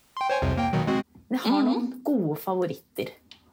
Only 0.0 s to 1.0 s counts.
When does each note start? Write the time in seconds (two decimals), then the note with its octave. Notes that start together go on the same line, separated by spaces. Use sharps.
0.17 G5 C6
0.30 C5 C#5 G#5
0.42 C2 F2 C3
0.58 A#3 G5
0.73 B2 D#3 F#3
0.87 G#3 C4 F#4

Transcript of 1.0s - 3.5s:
Men jeg har noen gode favoritter.